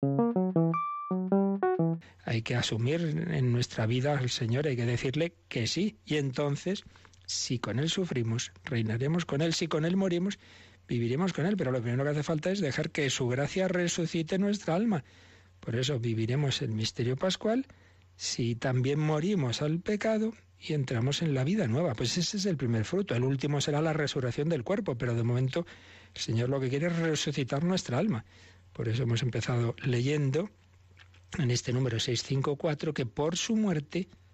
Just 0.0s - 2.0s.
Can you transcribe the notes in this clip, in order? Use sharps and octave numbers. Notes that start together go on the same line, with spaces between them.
C#3
A#3
F#3
E3
D6
F#3
G3
F#4
E3